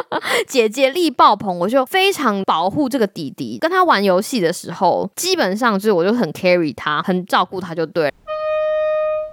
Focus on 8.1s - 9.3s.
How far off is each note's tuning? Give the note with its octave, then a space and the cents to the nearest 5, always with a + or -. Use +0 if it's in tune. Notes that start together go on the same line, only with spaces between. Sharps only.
D#5 -15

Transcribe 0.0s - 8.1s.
姐姐力爆棚，我就非常保护这个弟弟。跟他玩游戏的时候，基本上就是我就很 carry 他，很照顾他就对。